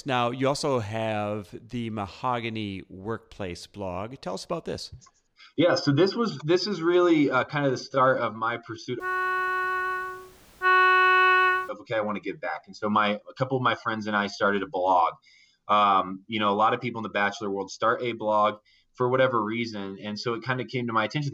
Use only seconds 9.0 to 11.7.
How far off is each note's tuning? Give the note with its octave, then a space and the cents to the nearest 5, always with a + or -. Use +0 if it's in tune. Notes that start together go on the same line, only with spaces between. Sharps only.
F#4 +0
F#4 +0